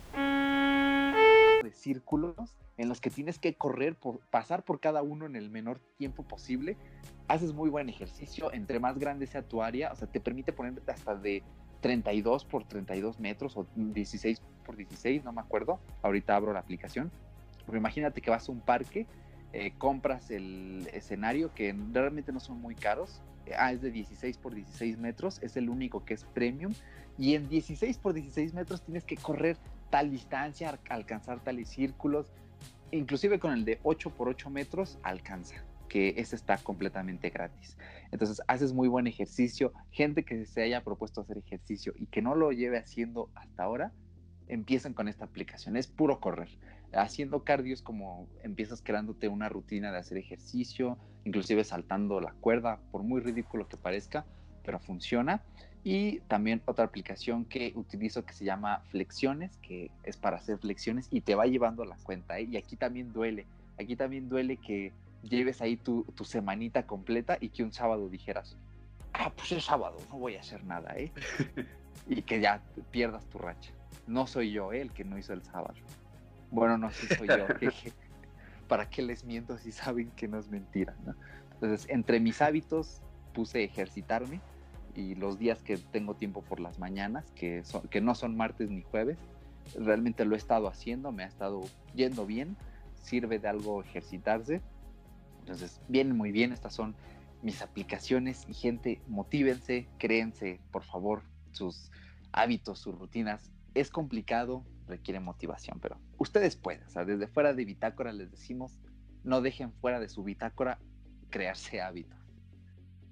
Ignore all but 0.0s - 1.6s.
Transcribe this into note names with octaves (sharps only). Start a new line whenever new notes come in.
C#4
A4